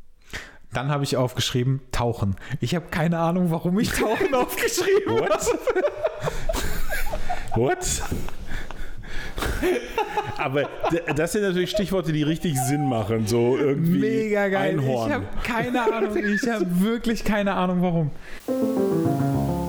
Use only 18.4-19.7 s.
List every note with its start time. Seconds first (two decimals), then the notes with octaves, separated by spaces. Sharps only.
18.48 C4
18.62 A3
18.77 G3
18.91 E3
19.05 C#3
19.19 C#3
19.34 C#2
19.49 F3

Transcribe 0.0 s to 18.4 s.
Dann habe ich aufgeschrieben Tauchen. Ich habe keine Ahnung, warum ich Tauchen aufgeschrieben habe. What? What? Aber das sind natürlich Stichworte, die richtig Sinn machen. So irgendwie Mega geil. Einhorn. Ich habe keine Ahnung. Ich habe wirklich keine Ahnung, warum.